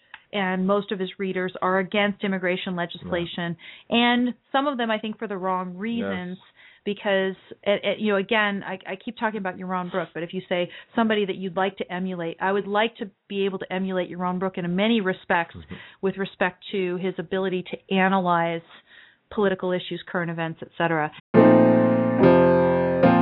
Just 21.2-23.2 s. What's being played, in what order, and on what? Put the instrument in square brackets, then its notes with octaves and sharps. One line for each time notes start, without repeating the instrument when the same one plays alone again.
[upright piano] A#2 F3 A3 C4 D#4
F2 C3 F3
A#2 F3 C4 F4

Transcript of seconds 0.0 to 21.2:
and most of his readers are against immigration legislation, and some of them I think for the wrong reasons. Because it, it, you know, again, I, I keep talking about Yaron Brook, but if you say somebody that you'd like to emulate, I would like to be able to emulate Yaron Brook in many respects, mm-hmm. with respect to his ability to analyze political issues, current events, et cetera.